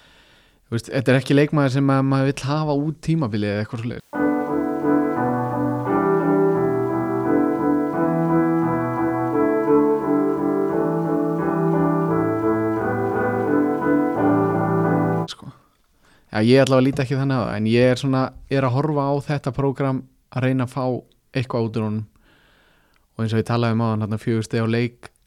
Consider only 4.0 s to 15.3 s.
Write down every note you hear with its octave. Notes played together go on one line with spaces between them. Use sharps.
D3 B3 D4
D3 B3 E4
D3 B3 E4
B2 B3 D4
B2 B3 D4
E3 G3 D4
E3 G3 D4
B2 G3 E4
B2 G3 E4
D3 B3 E4
D3 B3 E4
E3 B3 E4
E3 B3 E4
B2 B3 E4
B2 B3 E4
D3 A3 E4
D3 A3 E4
D3 G3 E4
D3 G3 E4
E3 A3 D4
E3 A3 D4
E3 G3 D4
E3 G3 D4
A2 A3 E4
A2 A3 E4
A2 G3 B3
A2 G3 B3
D3 B3 E4
D3 B3 E4
A2 E3 G3 D4
A2 E3 G3 D4
A2 E3 G3 B3 D4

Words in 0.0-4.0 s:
veist, þetta er ekki leikmaður sem að maður vill hafa út tímabilið eða eitthvað svo